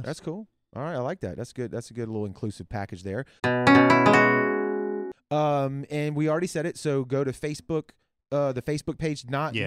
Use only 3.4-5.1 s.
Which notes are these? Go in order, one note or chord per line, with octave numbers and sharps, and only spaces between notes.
B2
C#4
B2
E4
G#3
F#4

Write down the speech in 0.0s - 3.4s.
That's cool. All right, I like that. That's good. That's a good little inclusive package there.